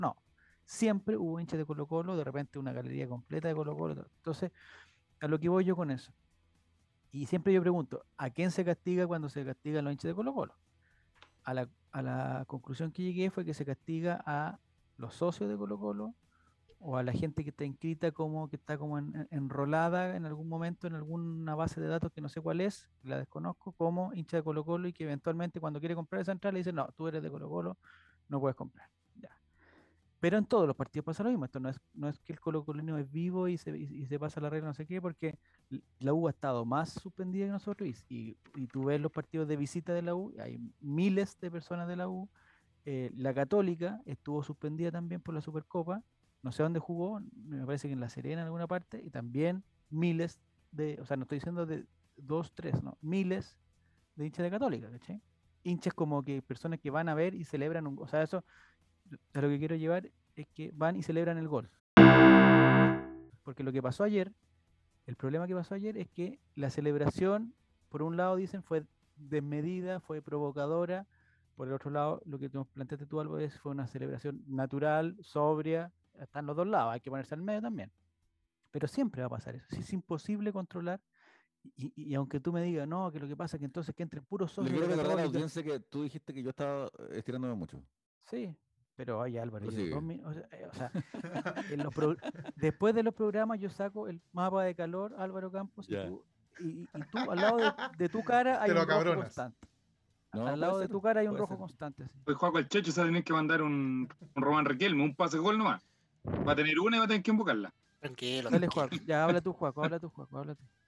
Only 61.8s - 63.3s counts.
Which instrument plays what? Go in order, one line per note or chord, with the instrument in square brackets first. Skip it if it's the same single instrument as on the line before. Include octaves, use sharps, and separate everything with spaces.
[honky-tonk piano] C2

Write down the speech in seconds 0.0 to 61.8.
No, siempre hubo hinchas de Colo Colo, de repente una galería completa de Colo Colo. Entonces, a lo que voy yo con eso. Y siempre yo pregunto, ¿a quién se castiga cuando se castigan los hinchas de Colo Colo? A la, a la conclusión que llegué fue que se castiga a los socios de Colo Colo o a la gente que está inscrita como que está como en- en- enrolada en algún momento en alguna base de datos que no sé cuál es, la desconozco, como hincha de Colo Colo y que eventualmente cuando quiere comprar esa entrada le dicen, no, tú eres de Colo Colo, no puedes comprar. Ya. Pero en todos los partidos pasa lo mismo. Esto no es, no es que el Colo Colino es vivo y se, y, se pasa la regla, no sé qué, porque la U ha estado más suspendida que nosotros. Y, y tú ves los partidos de visita de la U, hay miles de personas de la U. eh, la Católica estuvo suspendida también por la Supercopa. No sé dónde jugó, me parece que en La Serena en alguna parte. Y también miles de, o sea, no estoy diciendo de dos, tres, no, miles de hinchas de Católica, ¿cachai? Hinchas como que personas que van a ver y celebran un, o sea, eso a lo que quiero llevar es que van y celebran el gol.